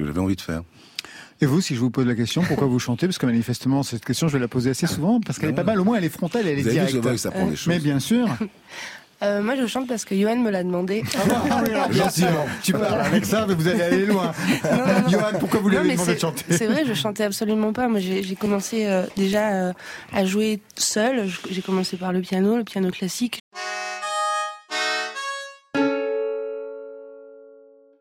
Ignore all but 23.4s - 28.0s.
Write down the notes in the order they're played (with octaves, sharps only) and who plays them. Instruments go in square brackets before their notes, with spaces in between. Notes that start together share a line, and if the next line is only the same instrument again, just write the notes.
[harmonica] G#3 F#4
D#5 G#5
A3 D#4 F#4
C#5
[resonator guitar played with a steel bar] C#4 A4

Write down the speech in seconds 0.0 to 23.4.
j'avais envie de faire. Et vous, si je vous pose la question, pourquoi vous chantez? Parce que manifestement, cette question, je vais la poser assez souvent, parce qu'elle est pas mal. Au moins, elle est frontale, elle est directe. Mais bien sûr. Euh, moi, je chante parce que Johan me l'a demandé. Ah, Gentiment. Tu parles avec ça, mais vous allez aller loin. Johan, pourquoi vous lui avez demandé de chanter C'est vrai, je chantais absolument pas. Moi, j'ai commencé euh, déjà euh, à jouer seul. J'ai commencé par le piano, le piano classique.